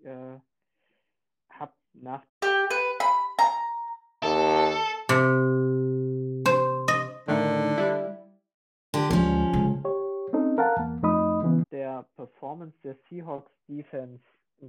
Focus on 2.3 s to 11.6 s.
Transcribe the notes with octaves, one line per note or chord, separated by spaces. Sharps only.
G4
B4
B5
A#5
D#2 A4
C3
C5
D#5
A2 D3 D#3
G3 E4
D3 G4
D2 F3 G#3 C#4
C#3 G#3
G4 C#5
C4 C#4 D#4 A4
A#4 F5 F#5 A5 A#5
E2 A#3
F2 A3 D#4 D#5 B5 D#6
C#3 E3 B3